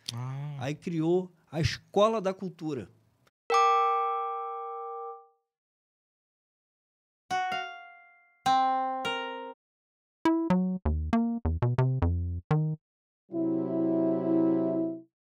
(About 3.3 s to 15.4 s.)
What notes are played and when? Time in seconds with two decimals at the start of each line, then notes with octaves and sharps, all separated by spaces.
3.50 A#4 G5 D6
7.31 F#4
7.52 F5
8.46 C4
9.05 A#4
10.25 E4
10.50 F#3
10.85 D#2
11.13 A#3
11.45 E2
11.62 B2
11.78 C3
12.02 F2
12.51 D#3
13.32 C3 F#3 E4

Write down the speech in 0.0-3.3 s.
Ah, Aí criou a Escola da Cultura.